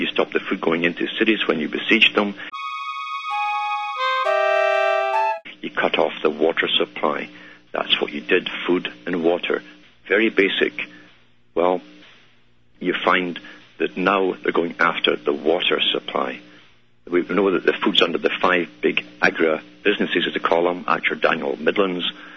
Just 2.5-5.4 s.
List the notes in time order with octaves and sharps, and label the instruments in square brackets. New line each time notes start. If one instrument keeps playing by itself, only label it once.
[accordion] C#6 D#6
[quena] G#5
[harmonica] C5
[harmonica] G4 [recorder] D#5 [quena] E5
[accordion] G#5 [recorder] A5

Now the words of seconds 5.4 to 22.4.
You cut off the water supply. That's what you did, food and water. Very basic. Well, you find that now they're going after the water supply. We know that the food's under the five big agri businesses, as they call them, Archer Daniel Midlands,